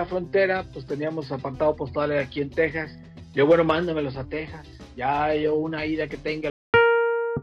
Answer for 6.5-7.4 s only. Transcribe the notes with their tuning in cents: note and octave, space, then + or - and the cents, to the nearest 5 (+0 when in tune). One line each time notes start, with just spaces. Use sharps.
A#4 +0